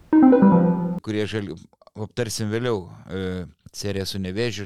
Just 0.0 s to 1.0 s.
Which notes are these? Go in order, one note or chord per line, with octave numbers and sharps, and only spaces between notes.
D#4
C4
B4
G3
F3